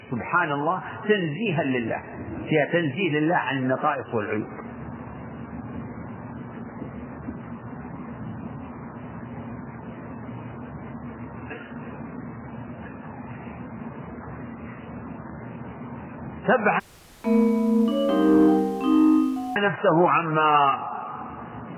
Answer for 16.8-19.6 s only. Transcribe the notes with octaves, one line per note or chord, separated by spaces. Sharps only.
A3 B3 A#4 E5
D4 C#5
G3 C4 D#4 G4 A#4 F5
A#4 G5
C4 D#4
F#5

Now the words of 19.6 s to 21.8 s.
نفسه عما